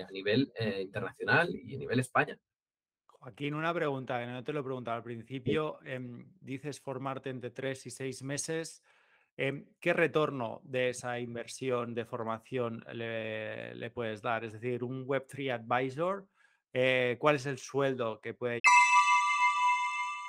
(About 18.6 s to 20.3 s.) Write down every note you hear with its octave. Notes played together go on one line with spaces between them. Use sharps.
B5 D6 C7 E7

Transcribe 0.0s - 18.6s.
a nivel internacional y a nivel España. Joaquín, una pregunta que no te lo he preguntado al principio. Em, dices formarte entre tres y seis meses. Em, ¿Qué retorno de esa inversión de formación le, puedes dar? Es decir, un Web3 Advisor eh, cuál es el sueldo que puede